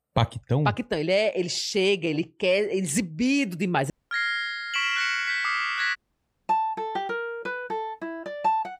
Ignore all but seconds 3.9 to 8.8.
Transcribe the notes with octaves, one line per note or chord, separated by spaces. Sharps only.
F6 G#6 A#6 C7
C#6 B6 D7 E7 F#7
F#6 A#6 C#7
G6 B6
D6 D#6 F6 C7
F#6 G#6 A#6 B6
A5
A4
G4
A#4
B4
A4
E4
D5
A5
F#5